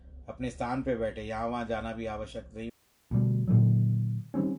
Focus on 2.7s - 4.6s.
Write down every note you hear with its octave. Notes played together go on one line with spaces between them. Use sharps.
D2 B2 G3
A#2 D3 D#3 F#3
D#3 G3 C4 C#4